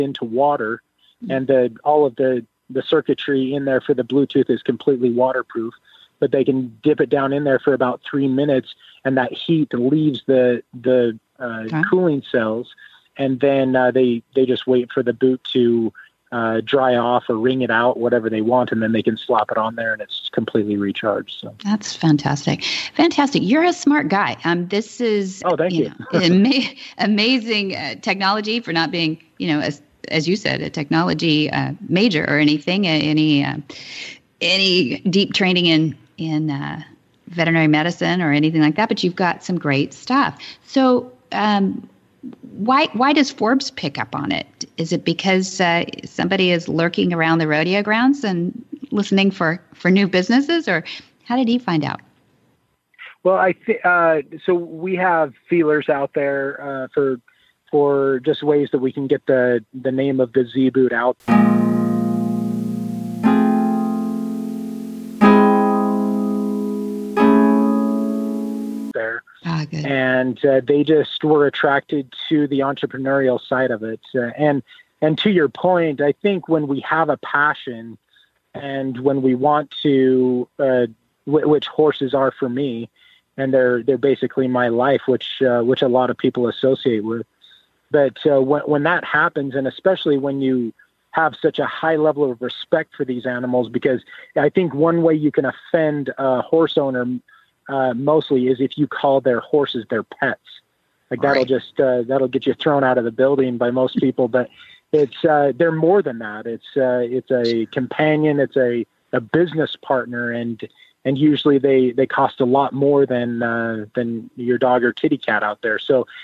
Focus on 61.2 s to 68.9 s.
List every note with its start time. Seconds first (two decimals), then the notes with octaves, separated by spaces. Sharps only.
61.28 A#2 F3 G#3
63.23 A3 C4 F4 G#4
65.21 G#3 C4 E4 G#4 C5
67.17 A3 C#4 E4 G#4